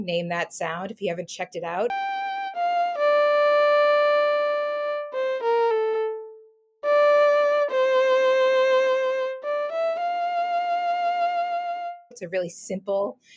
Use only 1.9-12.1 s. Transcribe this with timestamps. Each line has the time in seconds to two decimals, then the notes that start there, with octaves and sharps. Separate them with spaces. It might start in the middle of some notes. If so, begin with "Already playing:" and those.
Already playing: G5
2.56 F5
2.98 D5
5.14 C5
5.43 A#4
5.71 A4
6.85 D5
7.71 C5
9.44 D5
9.72 E5
10.01 F5